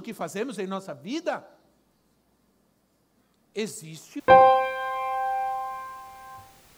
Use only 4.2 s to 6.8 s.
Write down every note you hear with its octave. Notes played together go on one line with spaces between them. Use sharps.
C5 G5